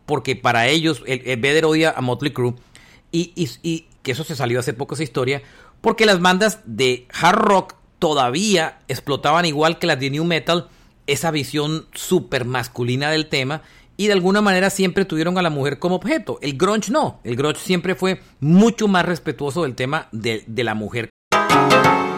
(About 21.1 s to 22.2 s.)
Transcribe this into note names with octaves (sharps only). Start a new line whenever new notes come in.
G#3 E4 G4
C#3 F#3 D4 G#4
G#3 A3 C4 G4 C5
F#3 C#4 A4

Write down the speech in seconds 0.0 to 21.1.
porque para ellos, el, Vedder odia a Motley Crue y, que eso se salió hace poco esa historia, porque las bandas de hard rock todavía explotaban igual que las de new metal esa visión súper masculina del tema y de alguna manera siempre tuvieron a la mujer como objeto. El grunge no, el grunge siempre fue mucho más respetuoso del tema de, la mujer